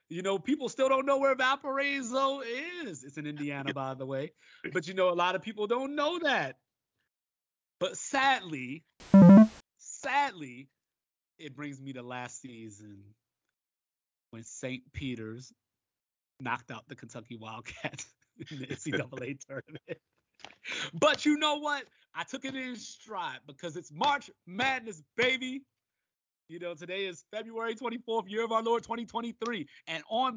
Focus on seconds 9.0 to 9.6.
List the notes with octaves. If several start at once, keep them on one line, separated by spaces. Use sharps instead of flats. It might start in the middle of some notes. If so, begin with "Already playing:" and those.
G3
F3
G3
A3